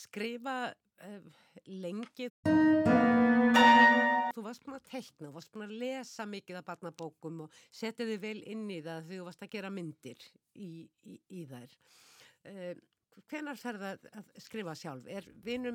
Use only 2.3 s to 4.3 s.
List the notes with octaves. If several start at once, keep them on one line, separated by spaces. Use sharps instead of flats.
D#4
A#3 B3
D5 F#5 A#5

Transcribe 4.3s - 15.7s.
þú varst búin að teikna, þú varst búin að lesa mikið af barnabókum og setja þið vel inn í það þegar þú varst að gera myndir í, í, í þær. Uh, hvenar fer það að skrifa sjálf? Er vinnur